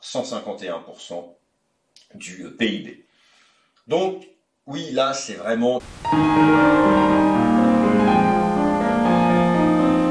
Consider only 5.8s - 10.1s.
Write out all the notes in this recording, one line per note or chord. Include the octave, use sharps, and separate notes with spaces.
A#5
D#3 G#5
G#5
D#3 A#4
A#4
D5
D4 C5
C5
G3
A#5
D#4 G#5
A#2
C4
G#3
G#5
F3 G5
F3
D4
A#3
F3 G#5
F3
D#4
C4